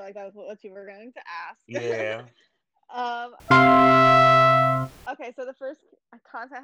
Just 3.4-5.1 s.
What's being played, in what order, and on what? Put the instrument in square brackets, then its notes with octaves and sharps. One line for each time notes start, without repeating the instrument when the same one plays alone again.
[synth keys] C3 F5 C6 [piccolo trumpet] E5